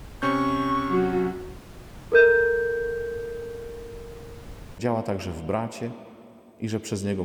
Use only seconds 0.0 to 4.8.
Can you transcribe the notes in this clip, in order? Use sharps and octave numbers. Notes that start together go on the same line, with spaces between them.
C3 C#4 C#6 G6
F#3 F#4
A4 A#4 G6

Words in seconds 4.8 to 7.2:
działa także w bracie i że przez niego